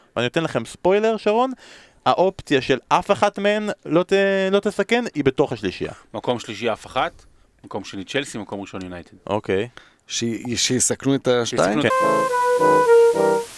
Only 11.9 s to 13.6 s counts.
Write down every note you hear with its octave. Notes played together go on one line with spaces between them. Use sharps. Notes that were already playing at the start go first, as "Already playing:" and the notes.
Already playing: C5
C#3 E3 A3
B4
F#2 D#3 G#3 B4
A#4
G2 E3 G3 A#4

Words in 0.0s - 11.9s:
ואני נותן לכם ספוילר, שרון. האופציה של אף אחת מהן לא, ת... לא תסכן, היא בתוך השלישייה. מקום שלישי אף אחת, מקום שני צ'לסי, מקום ראשון יונייטד. אוקיי. שיסכנו את השתיים. שיסכנו את כן.